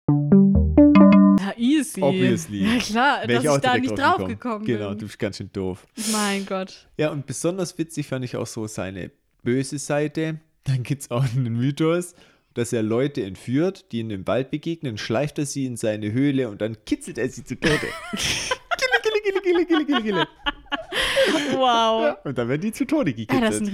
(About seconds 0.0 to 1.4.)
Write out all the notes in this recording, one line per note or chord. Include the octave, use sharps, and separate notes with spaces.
D3
G3
D#2
D4
G3
D4
G3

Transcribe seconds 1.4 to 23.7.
Ja, easy. Obviously. Ja, klar, Wär dass ich, da direkt nicht drauf gekommen Genau, bin. du bist ganz schön doof. Mein Gott. Ja, und besonders witzig fand ich auch so seine böse Seite. Dann gibt es auch einen Mythos, dass er Leute entführt, die in dem Wald begegnen, schleift er sie in seine Höhle und dann kitzelt er sie zu Tode. gille, gille, gille, gille, gille, gille, gille. Wow. Und dann werden die zu Tode Ja, das ist ein gekitzelt.